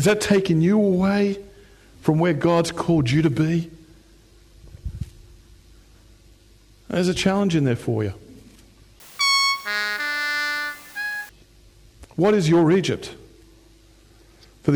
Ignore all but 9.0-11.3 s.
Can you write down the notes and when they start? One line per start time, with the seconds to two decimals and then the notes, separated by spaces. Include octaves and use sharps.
9.20 C#6
9.66 G#3
9.99 D4
10.96 G#5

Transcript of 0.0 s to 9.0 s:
that taken you away from where God's called you to be? There's a challenge in there for you.